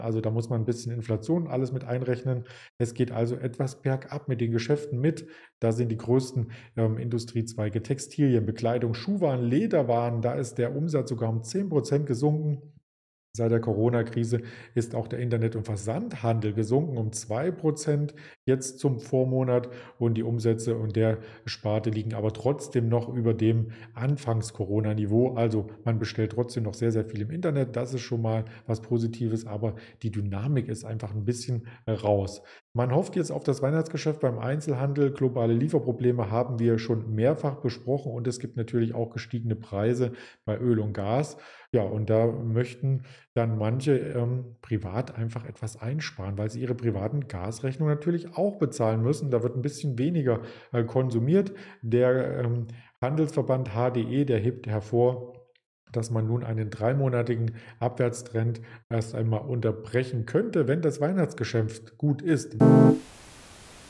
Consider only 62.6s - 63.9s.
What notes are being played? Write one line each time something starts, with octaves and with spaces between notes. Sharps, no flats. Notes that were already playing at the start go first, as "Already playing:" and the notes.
Already playing: C3 D#3 A3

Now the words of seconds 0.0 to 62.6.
Also da muss man ein bisschen Inflation alles mit einrechnen. Es geht also etwas bergab mit den Geschäften mit. Da sind die größten Industriezweige Textilien, Bekleidung, Schuhwaren, Lederwaren. Da ist der Umsatz sogar um 10 Prozent gesunken. Seit der Corona-Krise ist auch der Internet- und Versandhandel gesunken um zwei Prozent jetzt zum Vormonat und die Umsätze und der Sparte liegen aber trotzdem noch über dem Anfangs-Corona-Niveau. Also man bestellt trotzdem noch sehr, sehr viel im Internet. Das ist schon mal was Positives, aber die Dynamik ist einfach ein bisschen raus. Man hofft jetzt auf das Weihnachtsgeschäft beim Einzelhandel. Globale Lieferprobleme haben wir schon mehrfach besprochen und es gibt natürlich auch gestiegene Preise bei Öl und Gas. Ja, und da möchten dann manche ähm, privat einfach etwas einsparen, weil sie ihre privaten Gasrechnungen natürlich auch bezahlen müssen. Da wird ein bisschen weniger äh, konsumiert. Der ähm, Handelsverband HDE, der hebt hervor, dass man nun einen dreimonatigen Abwärtstrend erst einmal unterbrechen könnte, wenn das Weihnachtsgeschäft gut ist.